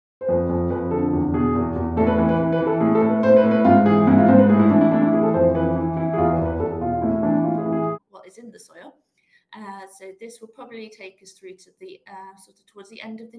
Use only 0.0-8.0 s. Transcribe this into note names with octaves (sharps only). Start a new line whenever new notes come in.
C5
F2 B4
F2
F2 B4
D3 A4
E2
B2 G#4
E2
E2
A2 A4
B4
E3
B4
E3
B4
E3
A4
A2 G#4
A4
A2
B4
A2 C5
B4
A2
B4
G#2 F4
E3 G#4
G#2 E4
F4
G#2 C5
B4
A2 G#4
E4
E3 D4
E4
A2 D4
E4
E3 G#4
A4
F2 C5
E3 B4
E3
E3 E4
G#4
E2 F4
B4
E2
B4
E2 A4
G#4
B2 F4
F4
A2 E4
E3 D4
A2 F4
G#4
E3
G#4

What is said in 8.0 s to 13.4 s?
what is in the soil. Uh, so this will probably take us through to the uh, sort of towards the end of the